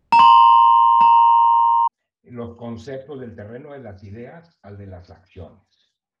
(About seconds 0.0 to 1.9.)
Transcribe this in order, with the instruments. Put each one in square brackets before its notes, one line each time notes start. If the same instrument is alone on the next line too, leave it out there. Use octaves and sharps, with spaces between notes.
[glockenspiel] A#5
C6
A#5